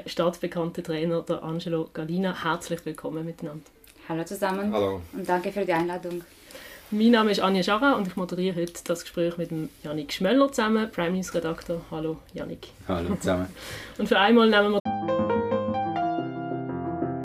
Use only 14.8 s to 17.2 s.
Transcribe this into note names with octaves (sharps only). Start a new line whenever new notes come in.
G#2 G5
E3
C5
G#2
A#4
G#2
G#2 C5
G#2
G5
E3
F5
E3
C3
E3
C3
F2
E3
C3